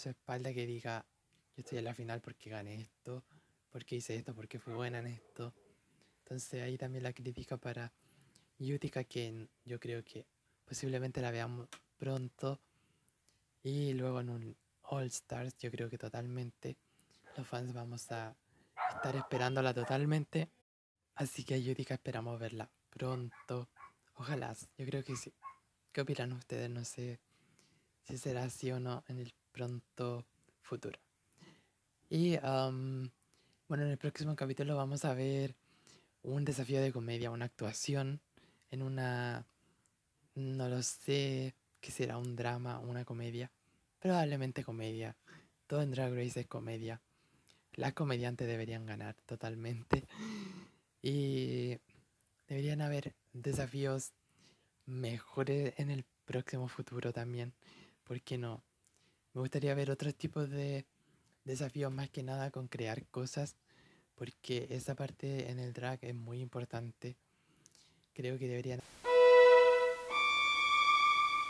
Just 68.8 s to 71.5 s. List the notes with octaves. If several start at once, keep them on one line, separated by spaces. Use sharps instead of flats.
B4 E5
C#6 D6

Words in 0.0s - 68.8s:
su espalda que diga, yo estoy en la final porque gané esto, porque hice esto, porque fui buena en esto. Entonces ahí también la crítica para Utica que yo creo que posiblemente la veamos pronto. Y luego en un All Stars yo creo que totalmente los fans vamos a estar esperándola totalmente. Así que a Utica esperamos verla pronto. Ojalá, yo creo que sí. ¿Qué opinan ustedes? No sé si será así o no en el pronto futuro. Y um, bueno, en el próximo capítulo vamos a ver un desafío de comedia, una actuación en una... No lo sé, que será un drama, una comedia. Probablemente comedia. Todo en Drag Race es comedia. Las comediantes deberían ganar totalmente. Y deberían haber desafíos mejores en el próximo futuro también. ¿Por qué no? Me gustaría ver otros tipos de desafíos más que nada con crear cosas. Porque esa parte en el drag es muy importante. Creo que deberían